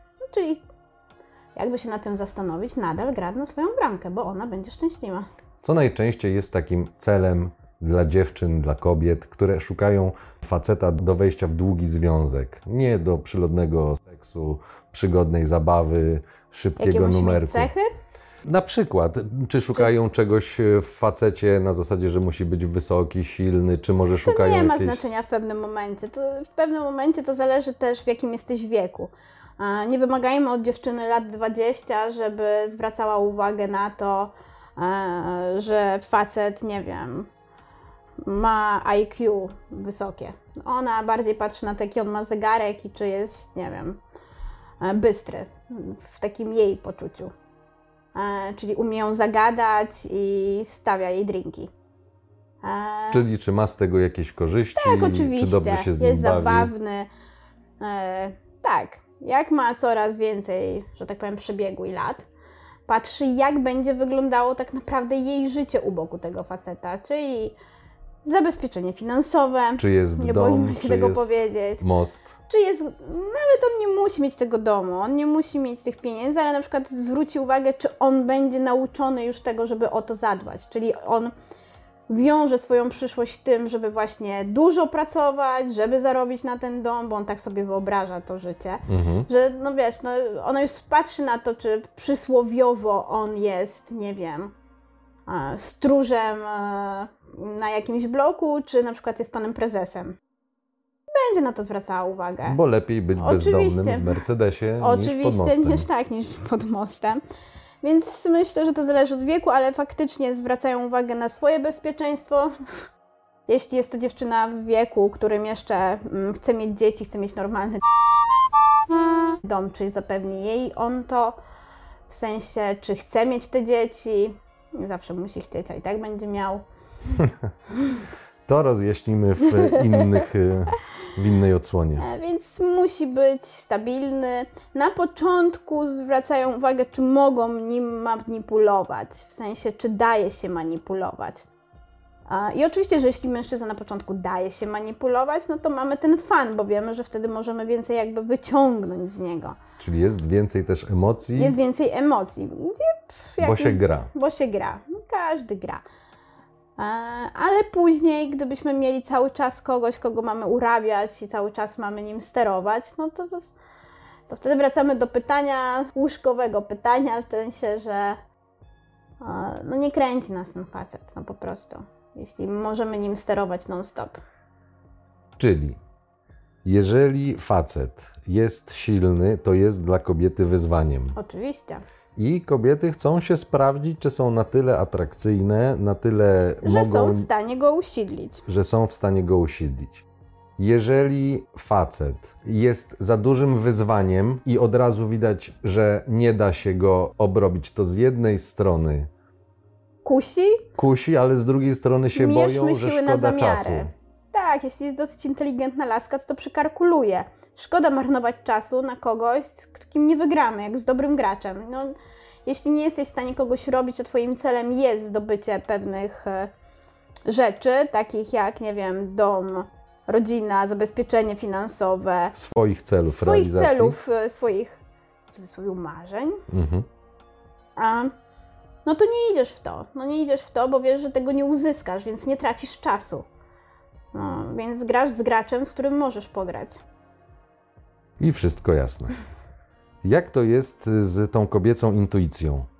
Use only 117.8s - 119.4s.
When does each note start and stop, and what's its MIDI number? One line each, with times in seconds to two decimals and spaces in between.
117.82 118.36 82
117.82 118.23 86
118.29 118.46 84
118.53 118.83 81
118.53 118.78 86
118.89 119.33 64
118.89 119.35 65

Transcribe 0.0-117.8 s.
No, czyli jakby się na tym zastanowić, nadal gra na swoją bramkę, bo ona będzie szczęśliwa. Co najczęściej jest takim celem dla dziewczyn, dla kobiet, które szukają faceta do wejścia w długi związek. Nie do przylodnego seksu, przygodnej zabawy, szybkiego Jakie musi mieć numerku. cechy? Na przykład, czy szukają czegoś w facecie na zasadzie, że musi być wysoki, silny, czy może To szukają nie ma jakiejś... znaczenia w pewnym momencie. To w pewnym momencie to zależy też w jakim jesteś wieku. Nie wymagajmy od dziewczyny lat 20, żeby zwracała uwagę na to, że facet, nie wiem, ma IQ wysokie. Ona bardziej patrzy na to, jaki on ma zegarek i czy jest, nie wiem, bystry w takim jej poczuciu. E, Czyli umie ją zagadać i stawia jej drinki. E, Czyli czy ma z tego jakieś korzyści, tak, czy oczywiście. dobrze się z nim jest bawi. zabawny. E, tak, jak ma coraz więcej, że tak powiem, przebiegu i lat, patrzy, jak będzie wyglądało tak naprawdę jej życie u boku tego faceta, czyli zabezpieczenie finansowe. Czy jest nie dom, boimy się tego powiedzieć. most. Czy jest. Nawet on nie musi mieć tego domu, on nie musi mieć tych pieniędzy, ale na przykład zwróci uwagę, czy on będzie nauczony już tego, żeby o to zadbać. Czyli on wiąże swoją przyszłość tym, żeby właśnie dużo pracować, żeby zarobić na ten dom, bo on tak sobie wyobraża to życie. Mhm. Że no wiesz, no, ona już patrzy na to, czy przysłowiowo on jest, nie wiem, e, stróżem e, na jakimś bloku, czy na przykład jest panem prezesem. Będzie na to zwracała uwagę. Bo lepiej być Oczywiście. bezdomnym w Mercedesie niż pod Oczywiście mostem. niż tak, niż pod mostem. Więc myślę, że to zależy od wieku, ale faktycznie zwracają uwagę na swoje bezpieczeństwo. Jeśli jest to dziewczyna w wieku, którym jeszcze mm, chce mieć dzieci, chce mieć normalny